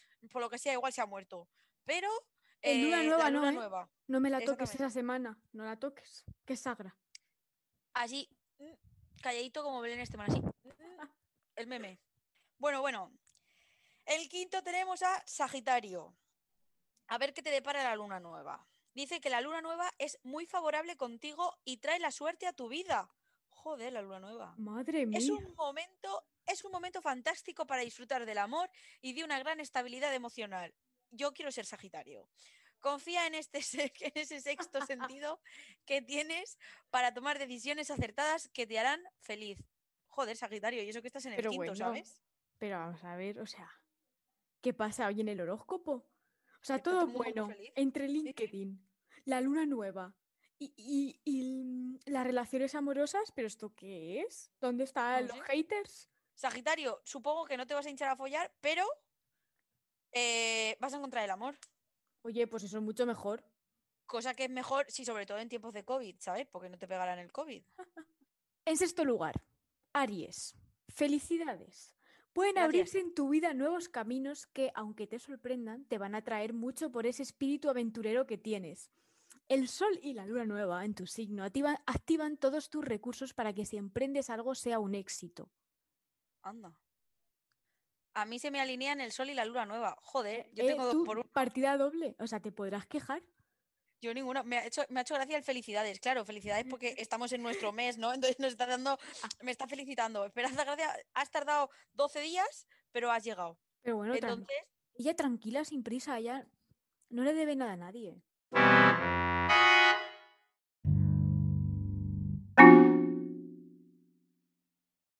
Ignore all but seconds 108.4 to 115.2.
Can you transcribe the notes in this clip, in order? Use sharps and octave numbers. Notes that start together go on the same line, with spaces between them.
B2 E3 G3 B3 C4 E4
F2
F4 F#4 G#4 D#5 B5 C#6
G1 D2 G2
F3 B3 C4 D4 F4 F#4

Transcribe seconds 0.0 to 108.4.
por lo que sea, igual se ha muerto. Pero En luna eh, nueva la no, luna ¿eh? nueva. No me la toques esa semana. No la toques. Que es sagra. Así, mm, calladito como Belén Esteban, así. mm, El meme. Bueno, bueno. El quinto tenemos a Sagitario. A ver qué te depara la luna nueva. Dice que la luna nueva es muy favorable contigo y trae la suerte a tu vida. Joder, la luna nueva. Madre mía. Es un momento, es un momento fantástico para disfrutar del amor y de una gran estabilidad emocional. Yo quiero ser Sagitario. Confía en, este, en ese sexto sentido que tienes para tomar decisiones acertadas que te harán feliz. Joder, Sagitario, y eso que estás en el Pero quinto, bueno, ¿sabes? Pero vamos a ver, o sea, ¿qué pasa hoy en el horóscopo? O sea, todo todo bueno entre LinkedIn, la luna nueva y, y- y, mm, las relaciones amorosas, ¿pero esto qué es? ¿Dónde están No los sé. haters? Sagitario, supongo que no te vas a hinchar a follar, pero eh, vas a encontrar el amor. Oye, pues eso es mucho mejor. Cosa que es mejor, sí, sobre todo en tiempos de COVID, ¿sabes? Porque no te pegarán el COVID. En sexto lugar, Aries. Felicidades. Pueden Gracias. abrirse en tu vida nuevos caminos que, aunque te sorprendan, te van a traer mucho por ese espíritu aventurero que tienes. El sol y la luna nueva en tu signo activan, activan todos tus recursos para que si emprendes algo sea un éxito. Anda. A mí se me alinean el sol y la luna nueva. Joder, yo Eh, tengo dos tú, por uno. partida doble, o sea, te podrás quejar. Yo ninguna. Me ha hecho, me ha hecho gracia el felicidades, claro, felicidades porque estamos en nuestro mes, ¿no? Entonces nos está dando, me está felicitando. Esperanza Gracia, has tardado 12 días, pero has llegado. Pero bueno, Entonces, ella tranquila, sin prisa, ella no le debe nada a nadie.